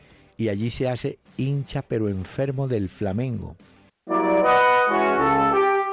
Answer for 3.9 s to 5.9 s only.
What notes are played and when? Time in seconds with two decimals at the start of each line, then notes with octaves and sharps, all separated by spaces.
4.09 F#3 G3 A#3 E4 D5
4.42 B4 D#5 F#5
4.88 E3 G#3 C#4 F#4
5.17 C#2 A4
5.52 G4